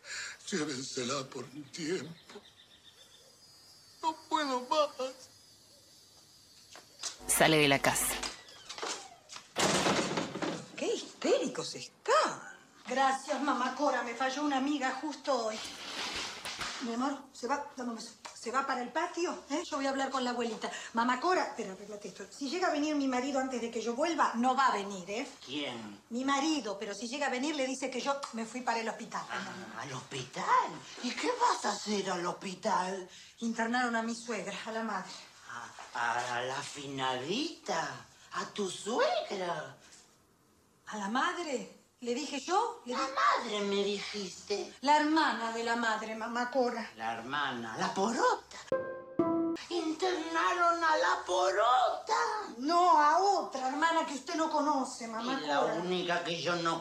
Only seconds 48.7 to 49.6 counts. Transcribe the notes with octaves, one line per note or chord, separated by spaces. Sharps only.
C5
E4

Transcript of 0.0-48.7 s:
Llévensela por un tiempo. No puedo más. Sale de la casa. ¡Qué histéricos están! Gracias, mamá Cora. Me falló una amiga justo hoy. Mi amor, se va, dame un beso. ¿Se va para el patio? ¿eh? Yo voy a hablar con la abuelita. Mamá Cora, espera, arreglate esto. Si llega a venir mi marido antes de que yo vuelva, no va a venir, ¿eh? ¿Quién? Mi marido, pero si llega a venir le dice que yo me fui para el hospital. ¿Al hospital? ¿Y qué vas a hacer al hospital? Internaron a mi suegra, a la madre. A, a la finadita, a tu suegra. ¿A la madre? ¿Le dije yo? ¿Le La madre me dijiste. La hermana de la madre, mamá Cora. La hermana, la porota.